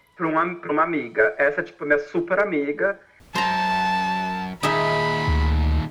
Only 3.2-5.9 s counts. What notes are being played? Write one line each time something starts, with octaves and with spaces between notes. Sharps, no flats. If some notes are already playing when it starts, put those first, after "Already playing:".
F#2 C5 A5 A#5
D#2 A#2 D#4 G#4 E5 B5
D2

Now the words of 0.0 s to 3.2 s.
pra uma, pra uma amiga. Essa é, tipo, minha super amiga.